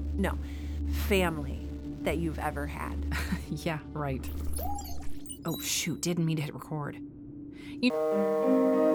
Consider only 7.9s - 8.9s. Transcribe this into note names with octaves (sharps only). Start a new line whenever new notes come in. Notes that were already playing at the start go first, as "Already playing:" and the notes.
Already playing: D#3
G3
C4
D#4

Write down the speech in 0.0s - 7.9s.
no, family that you've ever had. yeah, right. Oh, shoot, didn't mean to hit record. You